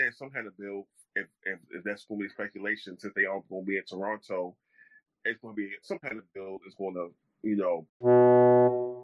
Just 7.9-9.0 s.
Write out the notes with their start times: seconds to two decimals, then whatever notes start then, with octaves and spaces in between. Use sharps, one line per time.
8.03 B2